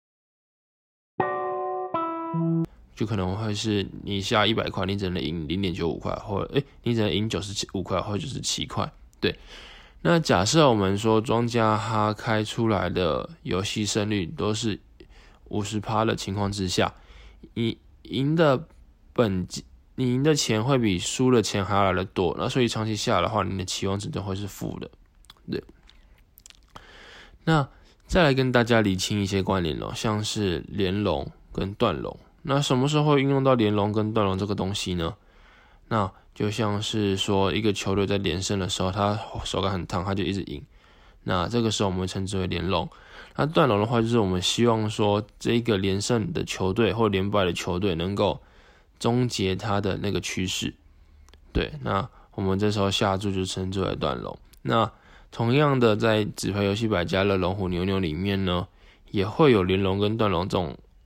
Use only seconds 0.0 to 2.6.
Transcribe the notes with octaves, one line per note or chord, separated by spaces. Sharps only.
F#4 C5 D5
E4
E3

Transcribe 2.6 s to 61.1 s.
就可能会是你下一百块，你只能赢零点九五块，或者诶，你只能赢九十七五块或者是七块。对，那假设我们说庄家他开出来的游戏胜率都是五十趴的情况之下，你赢的本金，你赢的钱会比输的钱还要来的多，那所以长期下来的话，你的期望值都会是负的。对，那。再来跟大家理清一些关联哦，像是连龙跟断龙。那什么时候会运用到连龙跟断龙这个东西呢？那就像是说一个球队在连胜的时候，他手感很烫，他就一直赢。那这个时候我们称之为连龙。那断龙的话，就是我们希望说这个连胜的球队或连败的球队能够终结他的那个趋势。对，那我们这时候下注就称之为断龙。那同样的，在纸牌游戏百家乐、龙虎牛牛里面呢，也会有连龙跟断龙这种